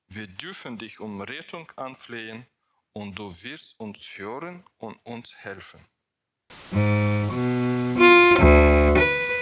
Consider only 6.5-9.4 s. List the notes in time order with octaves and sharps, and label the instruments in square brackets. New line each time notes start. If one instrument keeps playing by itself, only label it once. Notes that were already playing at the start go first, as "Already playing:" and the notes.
[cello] G#2
B2
F4
D2
B4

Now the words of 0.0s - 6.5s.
Wir dürfen dich um Rettung anflehen und du wirst uns hören und uns helfen.